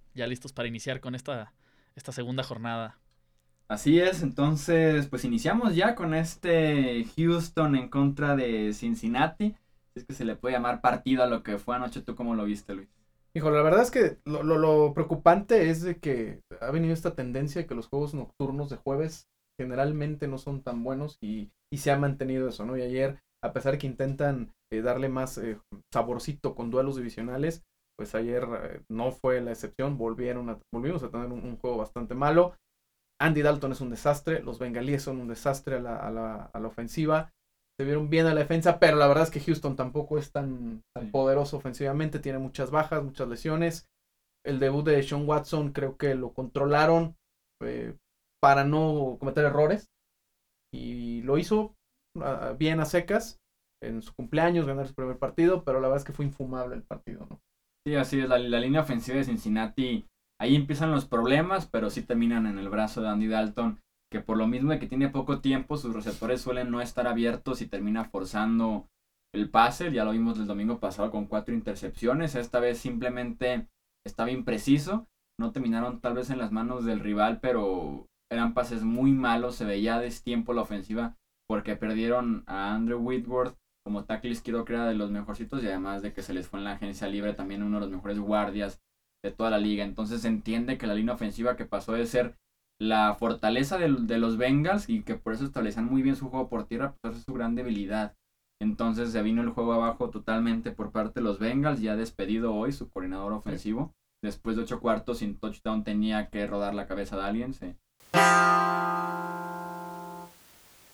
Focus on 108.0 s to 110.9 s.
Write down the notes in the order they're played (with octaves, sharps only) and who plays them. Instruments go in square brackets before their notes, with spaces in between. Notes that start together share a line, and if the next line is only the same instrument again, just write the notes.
[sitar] F3 E4 G4